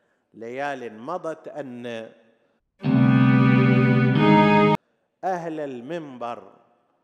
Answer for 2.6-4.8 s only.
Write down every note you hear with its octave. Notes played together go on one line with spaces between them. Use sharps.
D2 C3 G3 B3
D#2 G#2 D3 D#4 G#4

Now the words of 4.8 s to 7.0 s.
أهل المنبر